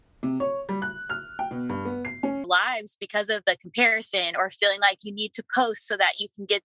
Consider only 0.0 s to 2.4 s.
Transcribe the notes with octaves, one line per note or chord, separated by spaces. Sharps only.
C3
C#5
G3
F#6
F6
G5
B2
G2
B3
C7
C#4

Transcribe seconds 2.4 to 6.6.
lives because of the comparison or feeling like you need to post so that you can get